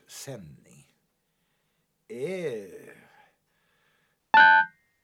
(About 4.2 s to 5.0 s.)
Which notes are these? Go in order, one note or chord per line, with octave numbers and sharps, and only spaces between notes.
A5 F#6 G6